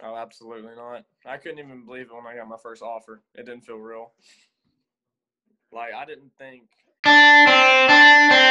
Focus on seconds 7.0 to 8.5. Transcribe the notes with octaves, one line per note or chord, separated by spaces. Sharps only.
D4
C4
D4
C4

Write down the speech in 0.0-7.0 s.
Oh, absolutely not. I couldn't even believe it when I got my first offer. It didn't feel real. Like I didn't think